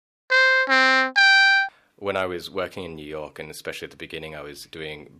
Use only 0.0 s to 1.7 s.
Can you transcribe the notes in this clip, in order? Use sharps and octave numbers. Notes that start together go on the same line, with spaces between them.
C5
C4
G5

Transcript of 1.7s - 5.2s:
when I was working in New York, and especially at the beginning, I was doing